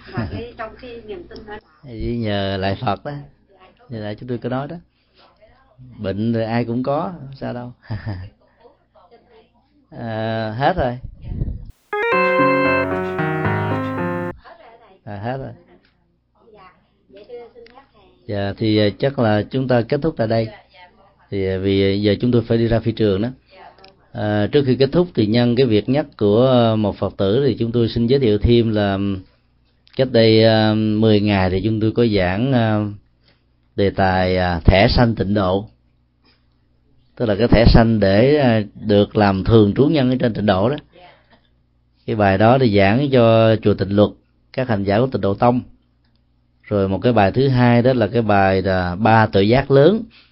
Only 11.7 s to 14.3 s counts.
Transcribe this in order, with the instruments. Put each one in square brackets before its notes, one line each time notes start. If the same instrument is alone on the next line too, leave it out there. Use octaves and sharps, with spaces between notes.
[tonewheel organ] G#4
A#4
[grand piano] F#3 [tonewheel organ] C5
[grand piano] C#3
F#2
F#3
D#3
G#2
C4
F3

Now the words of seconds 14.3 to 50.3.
À, hết rồi. Dạ thì chắc là chúng ta kết thúc tại đây thì vì giờ chúng tôi phải đi ra phi trường đó. À, trước khi kết thúc thì nhân cái việc nhắc của một phật tử thì chúng tôi xin giới thiệu thêm là cách đây uh, 10 ngày thì chúng tôi có giảng uh, đề tài uh, thẻ xanh tịnh độ. Tức là cái thẻ xanh để được làm thường trú nhân ở trên tịnh độ đó. Cái bài đó thì giảng cho chùa tịnh luật các hành giả của tịnh độ tông. Rồi một cái bài thứ hai đó là cái bài là ba tự giác lớn